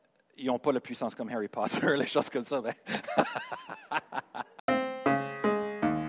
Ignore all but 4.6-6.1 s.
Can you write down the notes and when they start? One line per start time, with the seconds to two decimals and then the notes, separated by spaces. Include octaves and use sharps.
4.68 C4
5.06 C#3
5.44 G#3
5.82 D#2